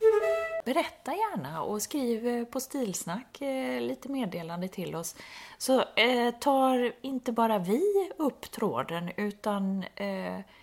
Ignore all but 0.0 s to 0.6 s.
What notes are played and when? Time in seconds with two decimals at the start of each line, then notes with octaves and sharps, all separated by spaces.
0.02 A4
0.11 G#4
0.21 E5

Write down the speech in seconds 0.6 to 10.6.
Berätta gärna och skriv eh, på Stilsnack eh, lite meddelande till oss. Så eh, tar inte bara vi upp tråden utan